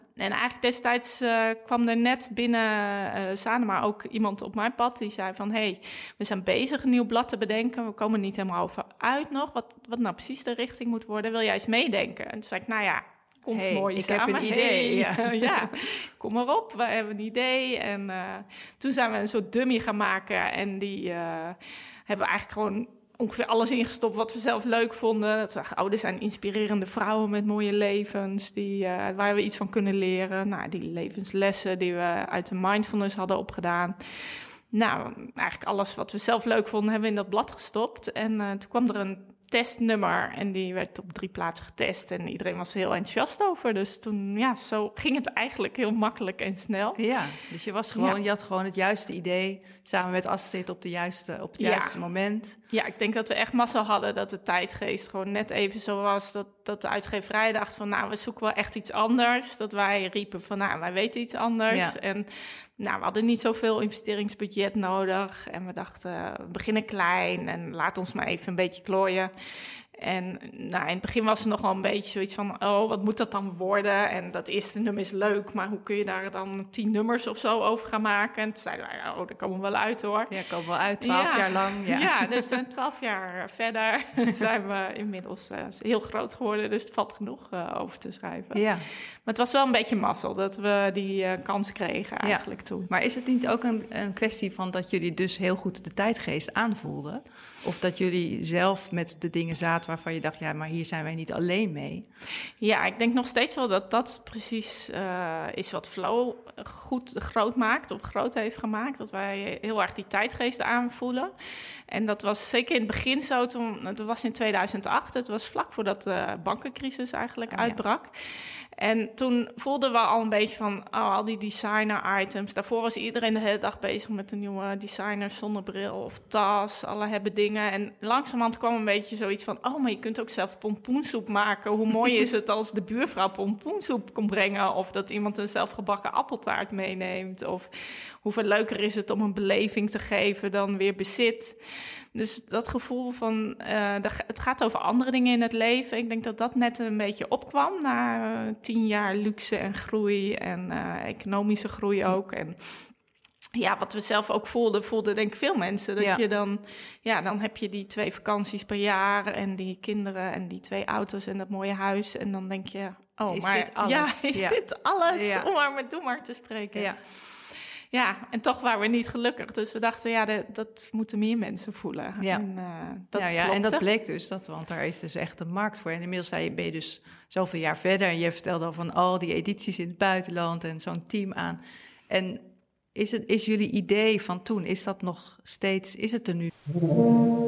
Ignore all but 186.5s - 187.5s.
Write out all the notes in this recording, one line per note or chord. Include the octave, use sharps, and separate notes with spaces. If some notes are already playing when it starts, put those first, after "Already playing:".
D3
F3
E3
D3
A#3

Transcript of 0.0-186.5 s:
En eigenlijk destijds uh, kwam er net binnen Sanema ook iemand op mijn pad die zei van... hey, we zijn bezig een nieuw blad te bedenken. We komen niet helemaal over uit nog. Wat, wat nou precies de richting moet worden. Wil jij eens meedenken? En toen zei ik, nou ja, komt hey, mooi ik samen. heb een idee. Hey, ja, kom maar op, we hebben een idee. En uh, toen zijn we een soort dummy gaan maken. En die uh, hebben we eigenlijk gewoon ongeveer alles ingestopt wat we zelf leuk vonden. Dat we ouders zijn inspirerende vrouwen met mooie levens, die, uh, waar we iets van kunnen leren. Nou, die levenslessen die we uit de mindfulness hadden opgedaan. Nou, eigenlijk alles wat we zelf leuk vonden, hebben we in dat blad gestopt. En toen kwam er een testnummer en die werd op drie plaatsen getest. En iedereen was er heel enthousiast over. Dus toen, ja, zo ging het eigenlijk heel makkelijk en snel. Ja, dus je was gewoon, ja. je had gewoon het juiste idee samen met Astrid op, de juiste, op het juiste ja. moment. Ja, ik denk dat we echt massa hadden dat de tijdgeest gewoon net even zo was. Dat, dat de uitgeverij dacht van, nou, we zoeken wel echt iets anders. Dat wij riepen van, nou, wij weten iets anders. Ja. En nou, we hadden niet zoveel investeringsbudget nodig. En we dachten, we beginnen klein en laat ons maar even een beetje klooien. En nou, in het begin was er nog wel een beetje zoiets van, oh, wat moet dat dan worden? En dat eerste nummer is leuk, maar hoe kun je daar dan tien nummers of zo over gaan maken? En toen zeiden wij, oh, daar komen we wel uit hoor. Ja, komen we wel uit, twaalf ja. jaar lang. Ja, ja dus uh, twaalf jaar verder zijn we inmiddels uh, heel groot geworden, dus het valt genoeg uh, over te schrijven. Ja. Maar het was wel een beetje mazzel dat we die kans kregen eigenlijk ja. toen. Maar is het niet ook een, een kwestie van dat jullie dus heel goed de tijdgeest aanvoelden? Of dat jullie zelf met de dingen zaten waarvan je dacht, ja, maar hier zijn wij niet alleen mee? Ja, ik denk nog steeds wel dat dat precies uh, is wat Flow goed groot maakt of groot heeft gemaakt. Dat wij heel erg die tijdgeest aanvoelen. En dat was zeker in het begin zo, toen, het was in 2008, het was vlak voordat de bankencrisis eigenlijk oh, uitbrak. Ja. En toen voelden we al een beetje van, oh, al die designer items. Daarvoor was iedereen de hele dag bezig met een nieuwe designer zonnebril of tas. Alle hebben dingen. En langzamerhand kwam een beetje zoiets van, oh, maar je kunt ook zelf pompoensoep maken. Hoe mooi is het als de buurvrouw pompoensoep kon brengen? Of dat iemand een zelfgebakken appeltaart meeneemt? Of hoeveel leuker is het om een beleving te geven dan weer bezit? Dus dat gevoel van, uh, het gaat over andere dingen in het leven. Ik denk dat dat net een beetje opkwam na uh, tien jaar luxe en groei en uh, economische groei ook. En ja, wat we zelf ook voelden, voelden denk ik veel mensen. Dat ja. je dan, ja, dan heb je die twee vakanties per jaar en die kinderen en die twee auto's en dat mooie huis. En dan denk je, oh, is maar dit alles? ja, is ja. dit alles? Ja. Om maar met doe maar te spreken. Ja. Ja, en toch waren we niet gelukkig. Dus we dachten, ja, de, dat moeten meer mensen voelen. Ja. En, uh, dat ja, ja, klopte. en dat bleek dus, dat, want daar is dus echt een markt voor. En inmiddels ben je dus zoveel jaar verder. En je vertelde al van al die edities in het buitenland en zo'n team aan. En is, het, is jullie idee van toen, is dat nog steeds, is het er nu